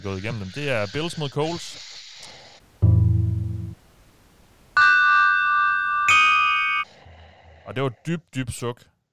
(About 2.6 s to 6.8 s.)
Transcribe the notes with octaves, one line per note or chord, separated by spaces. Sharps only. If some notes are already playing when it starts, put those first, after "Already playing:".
F2 A2 E3
D6 F#6 G6
D#6 C#7 D#7 G7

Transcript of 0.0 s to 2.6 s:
gået igennem dem, det er Bills mod Coles.